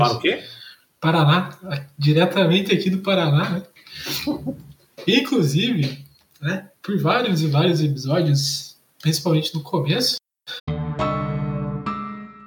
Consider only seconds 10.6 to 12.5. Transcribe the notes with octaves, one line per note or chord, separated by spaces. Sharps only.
D#2 D3
C2 A#2 D#5 C#6 E6
G#3 D6 E6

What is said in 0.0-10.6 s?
Para o quê? Paraná, diretamente aqui do Paraná, né? Inclusive, né, por vários e vários episódios, principalmente no começo,